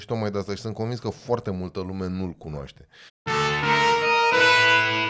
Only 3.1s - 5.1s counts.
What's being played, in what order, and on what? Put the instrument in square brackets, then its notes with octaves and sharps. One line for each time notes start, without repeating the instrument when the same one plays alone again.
[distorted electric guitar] D2 [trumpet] A4
[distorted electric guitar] D3 A3 [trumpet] A#4
[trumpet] A#4 [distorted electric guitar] D#5
[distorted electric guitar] E4 A4 [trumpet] B4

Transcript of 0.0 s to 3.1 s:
și tocmai de asta și sunt convins că foarte multă lume nu-l cunoaște.